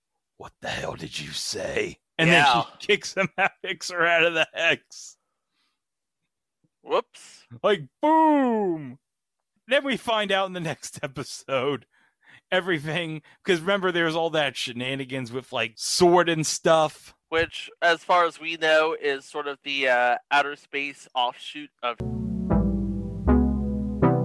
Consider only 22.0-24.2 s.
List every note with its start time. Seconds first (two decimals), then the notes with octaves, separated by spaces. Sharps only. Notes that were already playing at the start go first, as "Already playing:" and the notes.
Already playing: C#2 B2 F#3 A3
22.50 A#1 G#2 E3 G3
23.26 C#2 B2 G#3 B3
24.02 C3 E3 G3 B3